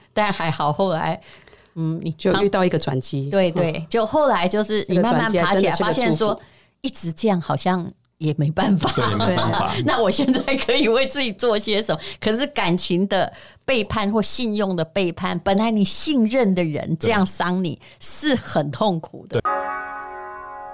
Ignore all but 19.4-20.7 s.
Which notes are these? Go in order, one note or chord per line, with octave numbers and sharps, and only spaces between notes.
G#3 C#4 F#4 D#6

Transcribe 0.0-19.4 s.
但还好后来，嗯，你就遇到一个转机，对对，就后来就是你慢慢爬起来，发现说。一直这样好像也没办法，对，没办法。那我现在可以为自己做些什么？可是感情的背叛或信用的背叛，本来你信任的人这样伤你是很痛苦的。